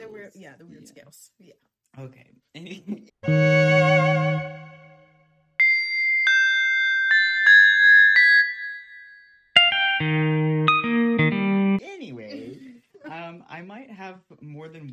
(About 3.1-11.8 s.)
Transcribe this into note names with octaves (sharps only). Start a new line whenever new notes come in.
D#3 C#5 F#5
C7
G6
A6
G#6
B6
F5
G5
D#3
D#6
A#3
D#3
G3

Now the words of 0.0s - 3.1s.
the weird, yeah, the weird Yeah. scales. Yeah, Okay. Any-